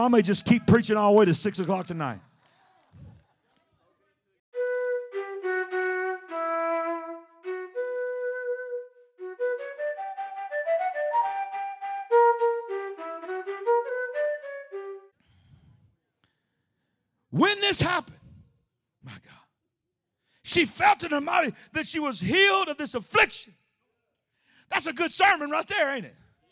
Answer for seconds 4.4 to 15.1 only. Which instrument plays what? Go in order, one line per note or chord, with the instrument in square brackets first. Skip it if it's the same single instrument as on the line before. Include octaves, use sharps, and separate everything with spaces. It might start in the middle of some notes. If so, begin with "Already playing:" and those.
[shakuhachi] B4
G4
F#4
F#4
E4
F#4
B4
F#4
B4
C#5
D5
G5
G5
G5
D5
E5
F#5
D5
A#5
G5
G5
G5
A#4
A#4
G4
E4
E4
F#4
G4
A#4
C#5
B4
D5
C#5
G4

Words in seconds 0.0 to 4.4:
I may just keep preaching all the way to six o'clock tonight.